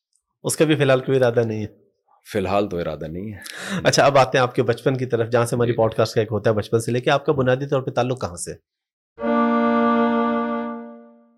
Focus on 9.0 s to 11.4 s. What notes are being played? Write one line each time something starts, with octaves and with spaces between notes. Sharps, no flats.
A#3 D4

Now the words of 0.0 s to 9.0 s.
اس کا بھی فی الحال کوئی ارادہ نہیں ہے فی الحال تو ارادہ نہیں ہے اچھا اب آتے ہیں آپ کے بچپن کی طرف جہاں سے ہماری پوڈ کاسٹ کا ایک ہوتا ہے بچپن سے لے کے آپ کا بنیادی طور پہ تعلق کہاں سے